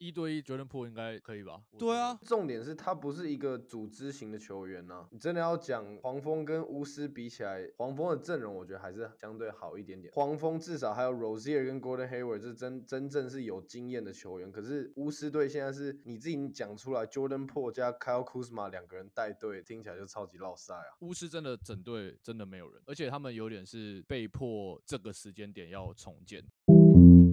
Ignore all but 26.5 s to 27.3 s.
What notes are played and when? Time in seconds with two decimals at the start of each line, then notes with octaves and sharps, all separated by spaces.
26.68 E3 G3
26.94 F2